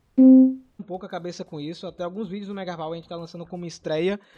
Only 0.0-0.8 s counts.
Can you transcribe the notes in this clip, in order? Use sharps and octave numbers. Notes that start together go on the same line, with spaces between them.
C4